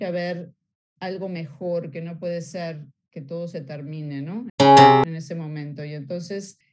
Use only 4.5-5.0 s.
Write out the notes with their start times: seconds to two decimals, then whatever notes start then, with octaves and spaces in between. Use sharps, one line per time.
4.60 C#3 C#4
4.77 C3 C4